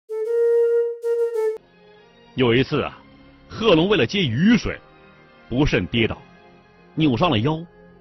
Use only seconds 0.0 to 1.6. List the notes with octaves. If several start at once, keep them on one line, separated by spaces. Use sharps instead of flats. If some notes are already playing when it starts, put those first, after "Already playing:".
A4
A#4
A#4
A#4
A4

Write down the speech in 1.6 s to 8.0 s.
有一次啊，贺龙为了接雨水，不慎跌倒，扭伤了腰，